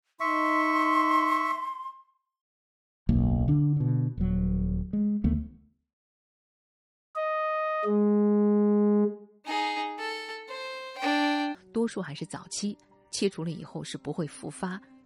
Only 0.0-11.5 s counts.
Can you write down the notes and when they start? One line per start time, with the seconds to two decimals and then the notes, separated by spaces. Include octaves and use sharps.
0.20 D#4 E5 C6 C#6
3.09 D1 B1 F#2 A#3
3.48 D3 D4
3.76 B2 D3
4.18 D#1 F#3
4.93 G#3
5.24 D2 D#3 A3 B3
7.15 D#5
7.85 G#3
9.45 D#4 G#4
9.99 A4
10.49 C5
10.98 D4 G5